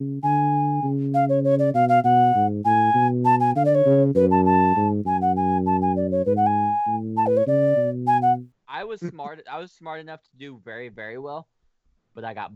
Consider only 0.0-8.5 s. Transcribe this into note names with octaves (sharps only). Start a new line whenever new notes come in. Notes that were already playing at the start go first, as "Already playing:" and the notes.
Already playing: C#3
D3 G#5
C#3
F5
C#5
C#5
D5
B2 F5
F5
B2 F#5
G#2
A2 G#5
B2
A5
G#5
D3 F5
D5
C#5
C#3
F#2 B4
A5
A5
G#2
F#2 G#5
F#5
G#5
A5
G#5
D5
C#5
G#2 B4
F#5
G#5
A2
A5
B4
C#5
C#3 D5
B2
G#5
F#5